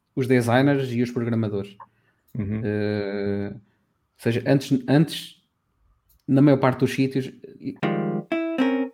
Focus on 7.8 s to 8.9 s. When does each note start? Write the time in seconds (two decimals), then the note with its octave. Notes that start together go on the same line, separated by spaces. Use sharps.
7.83 D#3 F3 G3 G#3
8.32 E4
8.58 C4 C#4 A#4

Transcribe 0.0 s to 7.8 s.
os designers e os programadores. Uhum. Uh, ou seja, antes, antes, na maior parte dos sítios,